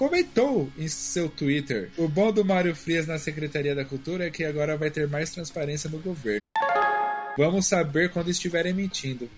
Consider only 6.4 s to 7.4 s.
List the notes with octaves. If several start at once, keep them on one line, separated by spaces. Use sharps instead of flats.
A5
C#5
F5
G#4
G#5